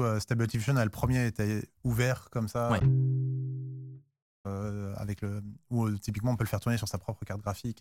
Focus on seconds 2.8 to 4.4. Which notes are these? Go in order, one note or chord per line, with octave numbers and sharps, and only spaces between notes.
C3 D#4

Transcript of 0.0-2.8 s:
Euh, Stable Diffusion, le premier était ouvert comme ça, Ouais.